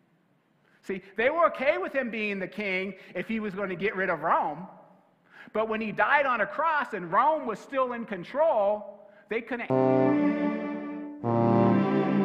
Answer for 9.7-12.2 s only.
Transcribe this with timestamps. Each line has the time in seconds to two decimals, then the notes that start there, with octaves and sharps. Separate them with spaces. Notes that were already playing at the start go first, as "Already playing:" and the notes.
Already playing: C3 F#3 A3 D4
11.24 A#2 D3 G3 C4 E4 G4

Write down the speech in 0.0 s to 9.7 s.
See, they were okay with him being the king if he was going to get rid of Rome. But when he died on a cross and Rome was still in control, they couldn't